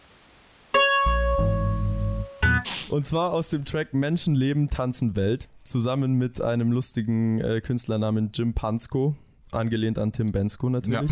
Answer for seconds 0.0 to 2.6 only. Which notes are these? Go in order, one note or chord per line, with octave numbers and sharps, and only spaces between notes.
C#5
A#1
G1 G#2 E3
E2 A#2 F#3 B3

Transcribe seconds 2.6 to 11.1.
Und zwar aus dem Track Menschen leben, tanzen Welt. Zusammen mit einem lustigen äh, Künstler namens Jim Pansko. Angelehnt an Tim Bensko natürlich.